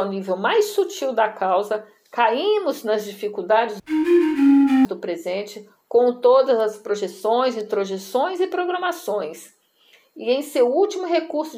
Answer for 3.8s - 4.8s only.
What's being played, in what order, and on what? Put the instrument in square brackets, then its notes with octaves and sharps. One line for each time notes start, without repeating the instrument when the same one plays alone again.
[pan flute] D#4
F4
D#4
C#4
C4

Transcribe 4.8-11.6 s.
do presente, com todas as projeções, introjeções e programações, e em seu último recurso